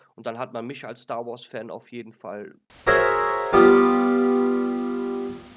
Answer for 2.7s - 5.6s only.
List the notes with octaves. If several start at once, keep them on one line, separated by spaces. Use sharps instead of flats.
F#4 G#4 A#4 C5 C#5 E5
G3 B3 F4